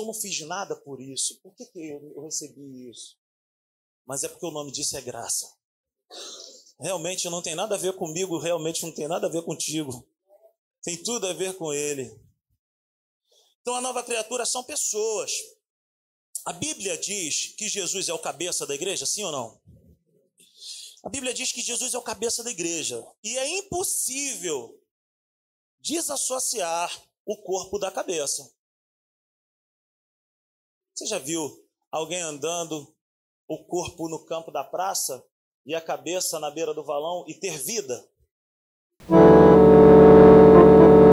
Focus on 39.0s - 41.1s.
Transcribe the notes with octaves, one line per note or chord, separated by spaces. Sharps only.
D#2 D3 E3 F#3 E4
F3 F4
E3 E4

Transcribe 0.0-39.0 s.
não fiz nada por isso, por que, que eu, eu recebi isso? Mas é porque o nome disso é graça. Realmente não tem nada a ver comigo, realmente não tem nada a ver contigo. Tem tudo a ver com ele. Então a nova criatura são pessoas. A Bíblia diz que Jesus é o cabeça da igreja, sim ou não? A Bíblia diz que Jesus é o cabeça da igreja. E é impossível desassociar o corpo da cabeça. Você já viu alguém andando, o corpo no campo da praça e a cabeça na beira do valão e ter vida?